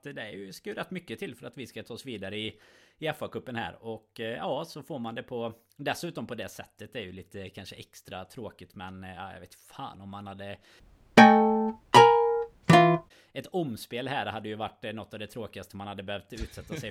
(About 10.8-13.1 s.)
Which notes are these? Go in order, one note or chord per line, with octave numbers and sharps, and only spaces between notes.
A3 A4 D#5 G5 G#5
A#4 G#5 A#5 B5
E3 F4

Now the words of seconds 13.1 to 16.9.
Ett omspel här hade ju varit något av det tråkigaste man hade behövt utsätta sig